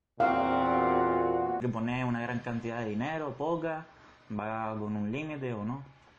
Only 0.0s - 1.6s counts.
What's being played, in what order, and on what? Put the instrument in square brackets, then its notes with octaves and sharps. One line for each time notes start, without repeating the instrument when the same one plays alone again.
[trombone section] E2 A#2 [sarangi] C4 [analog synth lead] F#4 [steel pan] F5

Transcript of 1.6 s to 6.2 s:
que poner una gran cantidad de dinero, poca, va con un límite o no?